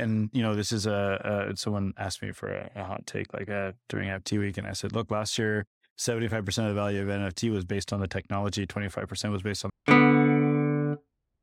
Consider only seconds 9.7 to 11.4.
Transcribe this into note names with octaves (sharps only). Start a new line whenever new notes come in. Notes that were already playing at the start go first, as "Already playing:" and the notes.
D3 B3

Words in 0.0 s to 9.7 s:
And you know, this is a, a someone asked me for a, a hot take like uh, during NFT week, and I said, look, last year. 75% of the value of NFT was based on the technology, 25% was based on